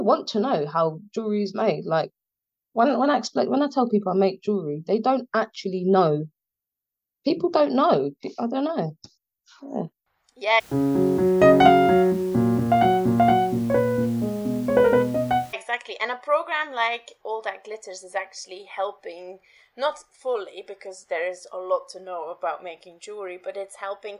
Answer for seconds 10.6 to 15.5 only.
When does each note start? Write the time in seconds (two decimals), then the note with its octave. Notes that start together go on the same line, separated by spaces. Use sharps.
10.71 C#3
10.95 F#3
11.18 F#3
11.41 C#3 D#5
11.60 F#5
11.64 F#3 F5
11.89 F#3
12.12 F#3
12.35 A#2
12.58 A#2
12.72 F5
12.81 F#3 F#5
13.05 A#2
13.20 F5
13.28 F#3 F#5
13.52 A#2
13.70 C#5
13.74 A#2 B4
13.98 A#2
14.22 G#3
14.45 B2
14.68 G#3 C#5
14.77 B4
14.84 A#4
14.92 B2 B4
15.14 B2 D#5
15.31 F#5